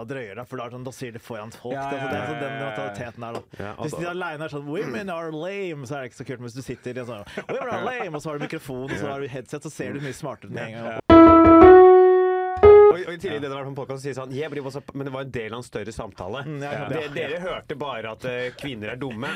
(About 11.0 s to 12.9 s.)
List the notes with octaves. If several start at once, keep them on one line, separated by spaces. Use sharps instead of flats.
E4
E4
E4
F#4
G#4